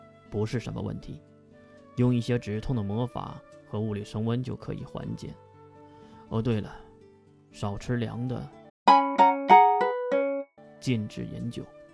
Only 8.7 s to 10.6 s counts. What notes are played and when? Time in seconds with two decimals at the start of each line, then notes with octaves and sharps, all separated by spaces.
8.88 C#4 G#5 B5
9.18 C#4 F#5 A#5
9.49 G#4 F#5 A#5
9.81 B4
10.12 C#4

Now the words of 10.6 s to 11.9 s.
禁止饮酒。